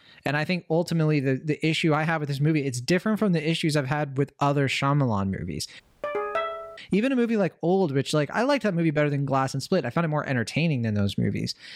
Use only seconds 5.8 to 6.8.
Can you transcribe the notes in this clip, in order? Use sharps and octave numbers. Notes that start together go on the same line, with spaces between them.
D5
G#4
E5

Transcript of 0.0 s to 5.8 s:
And I think ultimately the the issue I have with this movie, it's different from the issues I've had with other Shyamalan movies.